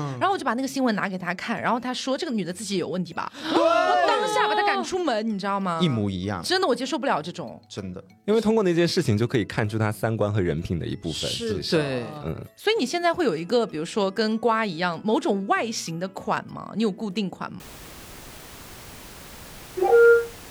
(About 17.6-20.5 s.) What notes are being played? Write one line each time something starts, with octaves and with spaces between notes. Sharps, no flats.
F#4
G5
A#4